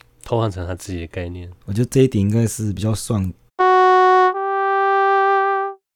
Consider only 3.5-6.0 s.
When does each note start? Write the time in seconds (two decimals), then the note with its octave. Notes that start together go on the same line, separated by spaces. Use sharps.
3.60 F#4
4.35 G4